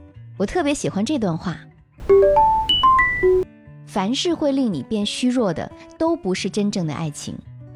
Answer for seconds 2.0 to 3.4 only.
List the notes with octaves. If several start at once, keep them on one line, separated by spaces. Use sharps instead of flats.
G4
D5
A5
F#7
C6
B6
F#4